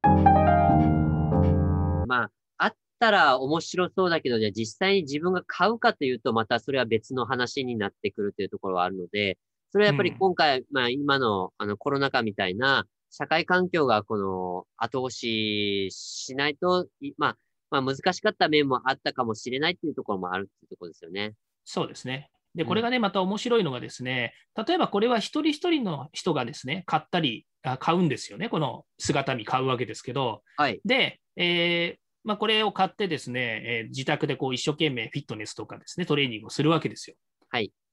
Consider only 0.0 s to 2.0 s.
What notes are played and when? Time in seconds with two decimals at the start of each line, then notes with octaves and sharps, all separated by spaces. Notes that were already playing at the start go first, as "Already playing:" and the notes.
0.04 F2 D#3 G3 G#5
0.26 G5
0.36 D#5
0.47 F5
0.68 F1 D#2 D#3
1.32 F2 D3 G3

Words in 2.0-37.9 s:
まあ、ったら面白そうだけど、じゃあ実際に自分が買うかというと、またそれは別の話になってくるというところはあるので、それはやっぱり今回、うん、まあ今のあのコロナ禍みたいな社会環境がこの後押ししないと、まあ、まあ難しかった面もあったかもしれないっていうところもあるっていうところですよね。そうですね。で、これがね、また面白いのがですね、例えばこれは一人一人の人がですね、買ったり、買うんですよね。この姿見買うわけですけど。はい。で、えー、まあ、これを買ってですね、えー、自宅でこう一生懸命フィットネスとかですね、トレーニングをするわけですよ。はい。